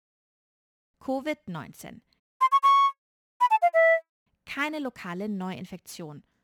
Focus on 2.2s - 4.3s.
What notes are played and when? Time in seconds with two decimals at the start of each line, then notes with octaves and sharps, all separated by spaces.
2.41 C6
2.52 C#6
2.63 C#6
3.41 B5
3.51 A5
3.62 F5
3.74 E5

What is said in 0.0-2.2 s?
Covid-19.